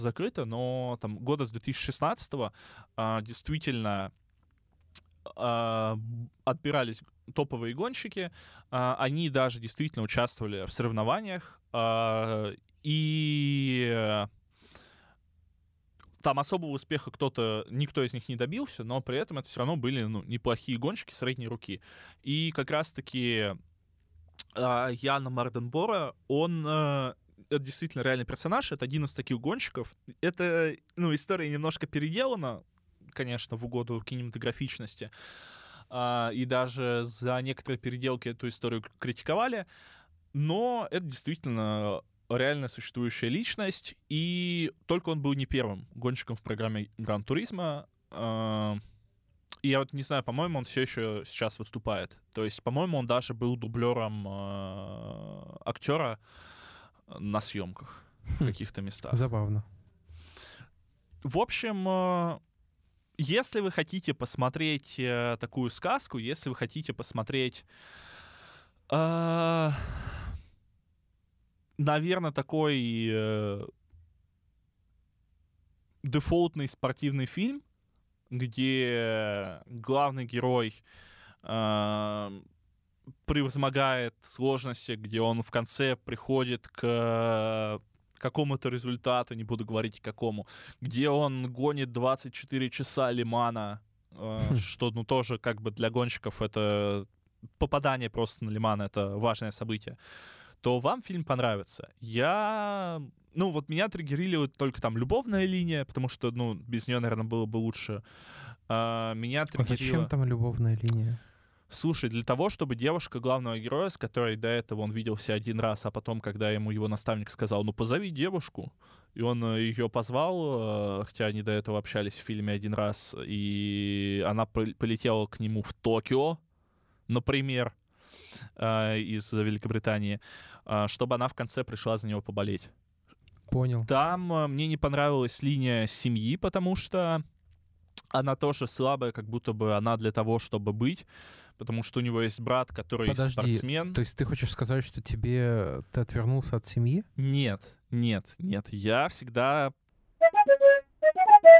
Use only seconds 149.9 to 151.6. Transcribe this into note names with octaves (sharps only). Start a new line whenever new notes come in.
E5
G#5
C#5
C#5
D#5
F#5
A5
G#5
E5